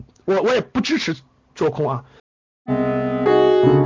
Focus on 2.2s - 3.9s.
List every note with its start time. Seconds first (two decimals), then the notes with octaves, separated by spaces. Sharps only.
2.68 C2 G#3 B3 C4
3.26 D#4 F#4 G#4
3.63 C#2 D3